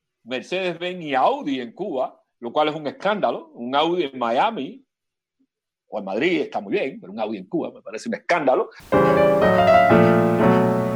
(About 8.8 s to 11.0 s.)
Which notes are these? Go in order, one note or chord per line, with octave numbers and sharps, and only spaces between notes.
C#3 E3 G3 C5
C#5
D5
A2 F#3 A3 D#5
F5
E5
F5
A#2 F3 A3 E5
B2 F#3 A3